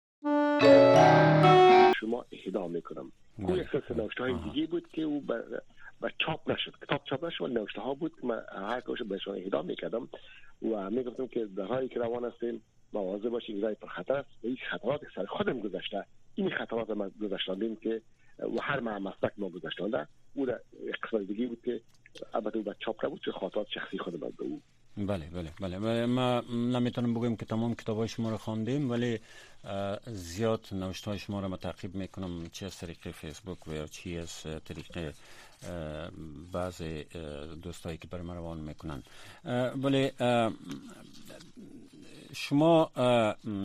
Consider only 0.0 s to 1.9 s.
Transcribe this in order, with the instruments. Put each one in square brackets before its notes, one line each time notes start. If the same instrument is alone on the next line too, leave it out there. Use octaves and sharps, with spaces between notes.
[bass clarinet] D4
[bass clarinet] B2 [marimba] C#4 A4 C#5 [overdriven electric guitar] E5
[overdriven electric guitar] D#3 G3 [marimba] E5 F#5 G#5
[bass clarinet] F#4 [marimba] E6
[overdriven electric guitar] A#3 G5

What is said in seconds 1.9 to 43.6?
شما اهدا می‌کنم. او یک سلسله نوشته های دیگه بود که او به چاپ نشد. کتاب چاپ نشد ولی نوشته ها بود. که من هر کاش به شما اهدا می‌کردم و می‌گفتم که در حالی که روان هستیم مواظب باشید رای پر خطر است. و این خطرات سر خودم گذشته. این خطرات ما گذشتاندیم که و هر مسلک ما گذشتانده. او را قسمت دیگه بود که البته او به چاپ بود چه خاطرات شخصی خود به او بله بله بله. ما نمی‌تونم بگویم که تمام کتاب های شما رو خواندیم ولی زیاد نوشت های شما رو ما تعقیب می‌کنم چه از طریق فیسبوک و یا چی از طریق بعض دوستایی که بر روان می‌کنن. ولی شما